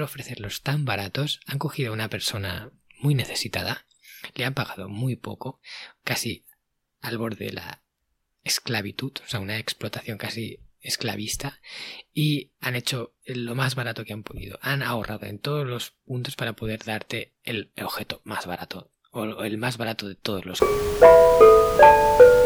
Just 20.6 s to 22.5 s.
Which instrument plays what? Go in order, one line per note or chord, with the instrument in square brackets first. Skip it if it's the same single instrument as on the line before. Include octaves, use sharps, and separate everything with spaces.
[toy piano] G#4
B4 E5 B5
A4
D5 A5
B4